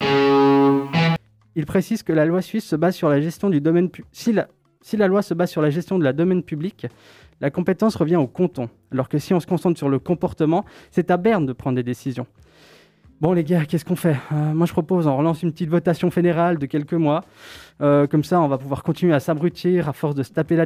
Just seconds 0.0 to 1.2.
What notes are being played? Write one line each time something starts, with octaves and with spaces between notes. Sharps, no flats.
C#3
E3